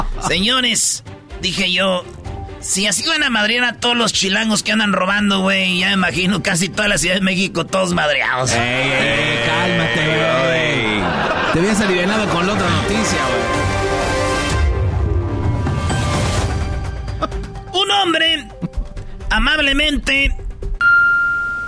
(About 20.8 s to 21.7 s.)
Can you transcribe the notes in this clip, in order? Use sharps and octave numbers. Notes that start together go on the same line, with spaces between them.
F6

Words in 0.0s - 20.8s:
Señores, dije yo. Si así van a madrear a todos los chilangos que andan robando, güey, ya me imagino casi toda la Ciudad de México, todos madreados. Ey, ey, cálmate, güey. Te habías alivianado con la otra noticia, güey. Hombre amablemente